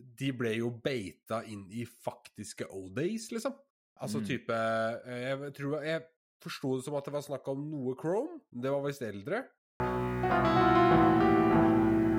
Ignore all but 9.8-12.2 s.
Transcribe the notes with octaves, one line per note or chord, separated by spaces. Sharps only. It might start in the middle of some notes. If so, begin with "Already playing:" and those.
Already playing: B1 B2
F#4
C2 B2 F4
E4
F#4
F4
F4
A#1 A2 E3 F#4
G4
B1 A2 E3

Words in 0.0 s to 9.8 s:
de ble jo beita inn i faktiske O-days, liksom. Altså mm. type eh, Jeg tror jeg forsto det som at det var snakk om noe Chrome. Det var visst eldre.